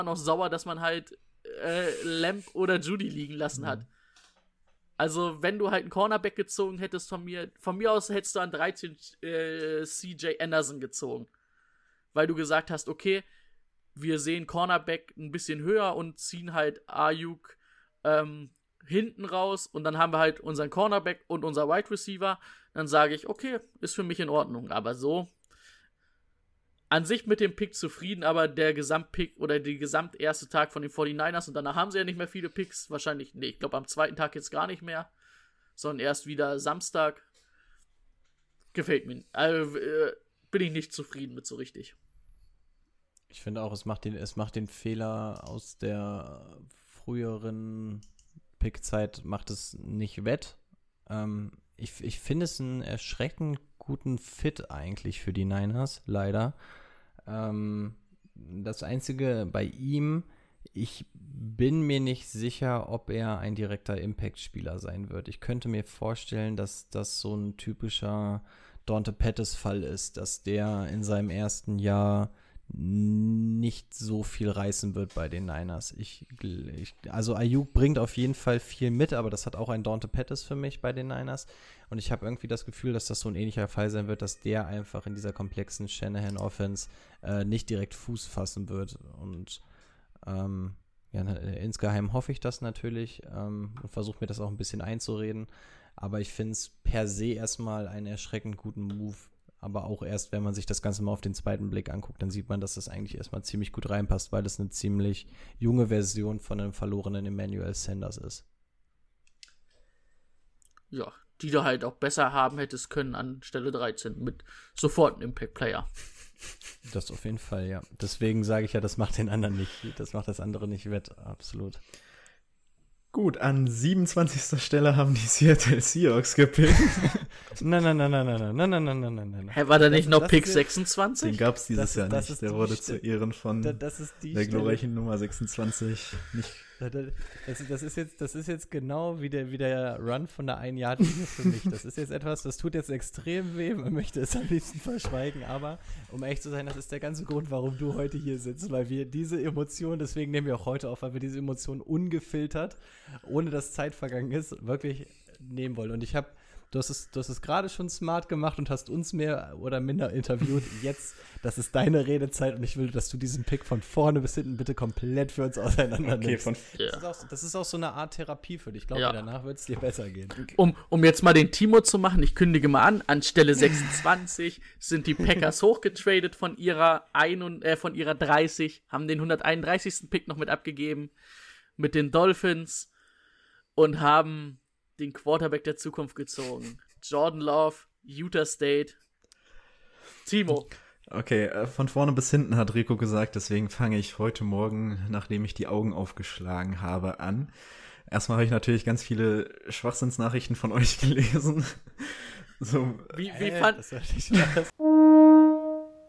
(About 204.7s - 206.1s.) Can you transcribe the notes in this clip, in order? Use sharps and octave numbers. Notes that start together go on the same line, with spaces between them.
D#4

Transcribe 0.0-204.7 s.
noch sauer, dass man halt äh, Lamp oder Judy liegen lassen hat. Also, wenn du halt einen Cornerback gezogen hättest von mir, von mir aus hättest du an 13 äh, CJ Anderson gezogen. Weil du gesagt hast, okay, wir sehen Cornerback ein bisschen höher und ziehen halt Ayuk ähm, hinten raus und dann haben wir halt unseren Cornerback und unser Wide Receiver. Dann sage ich, okay, ist für mich in Ordnung. Aber so an sich mit dem Pick zufrieden, aber der Gesamtpick oder die gesamterste Tag von den 49ers und danach haben sie ja nicht mehr viele Picks. Wahrscheinlich, nee, ich glaube am zweiten Tag jetzt gar nicht mehr, sondern erst wieder Samstag. Gefällt mir. Also, äh, bin ich nicht zufrieden mit so richtig. Ich finde auch, es macht den, es macht den Fehler aus der früheren Pickzeit, macht es nicht wett. Ähm, ich, ich finde es einen erschreckend guten Fit eigentlich für die Niners, leider. Ähm, das Einzige bei ihm, ich bin mir nicht sicher, ob er ein direkter Impact-Spieler sein wird. Ich könnte mir vorstellen, dass das so ein typischer Dante Pettis-Fall ist, dass der in seinem ersten Jahr nicht so viel reißen wird bei den Niners. Ich, ich, also Ayuk bringt auf jeden Fall viel mit, aber das hat auch ein Dante Pettis für mich bei den Niners. Und ich habe irgendwie das Gefühl, dass das so ein ähnlicher Fall sein wird, dass der einfach in dieser komplexen Shanahan-Offense äh, nicht direkt Fuß fassen wird. Und ähm, ja, insgeheim hoffe ich das natürlich ähm, und versuche mir das auch ein bisschen einzureden. Aber ich finde es per se erstmal einen erschreckend guten Move, aber auch erst, wenn man sich das Ganze mal auf den zweiten Blick anguckt, dann sieht man, dass das eigentlich erstmal ziemlich gut reinpasst, weil es eine ziemlich junge Version von einem verlorenen Emmanuel Sanders ist. Ja, die du halt auch besser haben hättest können an Stelle 13 mit sofort einem Impact-Player. Das auf jeden Fall, ja. Deswegen sage ich ja, das macht den anderen nicht, das macht das andere nicht wett, absolut. Gut, an 27. Stelle haben die Seattle Seahawks gepickt. nein, nein, nein, nein, nein, nein, nein, nein, nein, nein, nein. Hä, war da nicht noch Pick 26? Den gab's dieses Jahr nicht. Der wurde zu Ehren von der glorreichen Nummer 26 nicht das, das, ist jetzt, das ist jetzt genau wie der, wie der Run von der einen Yard für mich. Das ist jetzt etwas, das tut jetzt extrem weh. Man möchte es am liebsten verschweigen, aber um ehrlich zu sein, das ist der ganze Grund, warum du heute hier sitzt, weil wir diese Emotion, deswegen nehmen wir auch heute auf, weil wir diese Emotion ungefiltert, ohne dass Zeit vergangen ist, wirklich nehmen wollen. Und ich habe Du hast es, du hast es gerade schon smart gemacht und hast uns mehr oder minder interviewt. Jetzt, das ist deine Redezeit und ich will, dass du diesen Pick von vorne bis hinten bitte komplett für uns auseinander okay, von, ja. das, ist auch, das, ist auch, so eine Art Therapie für dich. Ich glaube, ja. danach wird es dir besser gehen. Um, um jetzt mal den Timo zu machen, ich kündige mal an, an Stelle 26 sind die Packers hochgetradet von ihrer, ein und, äh, von ihrer 30, haben den 131. Pick noch mit abgegeben mit den Dolphins und haben den Quarterback der Zukunft gezogen. Jordan Love, Utah State. Timo. Okay, äh, von vorne bis hinten hat Rico gesagt, deswegen fange ich heute Morgen, nachdem ich die Augen aufgeschlagen habe, an. Erstmal habe ich natürlich ganz viele Schwachsinnsnachrichten von euch gelesen. So, wie, wie äh, fand,